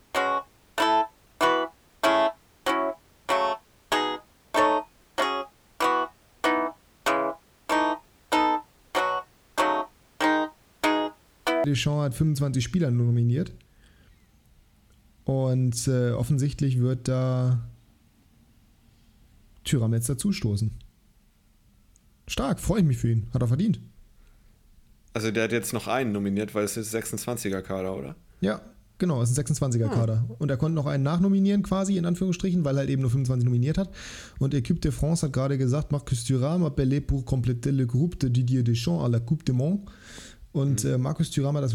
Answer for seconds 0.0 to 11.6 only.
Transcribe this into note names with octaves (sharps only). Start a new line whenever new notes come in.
B2 G#3 C#4 F#4
A3 E4 A4
E3 B3 F#4 B4
A3 C#4 E4 G#4
F#3 C#4 E4
C#3 F#3 A3
B2 G#3 D#4 G#4
A3 D#4 A4 C#5
F#3 A3 C#4 G#4
E3 B3 F#4
E3 B3 D#4
C#3 E3 G#3
E3 A3 D#4
B3 D#4 A4
B2 F#3 C#4 F#4
C#3 F#3 A3 D#4
D#3 G#3 D#4
B2 G#3 D#4 G#4
B3 E4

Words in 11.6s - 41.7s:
Deschamps hat 25 Spieler nominiert. Und äh, offensichtlich wird da Tyram jetzt dazustoßen. Stark, freue ich mich für ihn. Hat er verdient. Also der hat jetzt noch einen nominiert, weil es ist 26er Kader, oder? Ja, genau, es ist ein 26er Kader. Ah. Und er konnte noch einen nachnominieren quasi, in Anführungsstrichen, weil er halt eben nur 25 nominiert hat. Und Equipe de France hat gerade gesagt, Marcus Thuram appelé pour compléter le groupe de Didier Deschamps à la Coupe de Monde. Und mhm. äh, Markus Thuram hat das